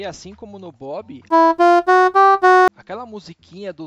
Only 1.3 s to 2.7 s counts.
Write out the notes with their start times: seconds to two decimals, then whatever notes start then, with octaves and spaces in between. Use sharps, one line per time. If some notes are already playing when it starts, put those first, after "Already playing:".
1.31 E4
1.59 F4
1.88 F#4
2.15 G4
2.43 F#4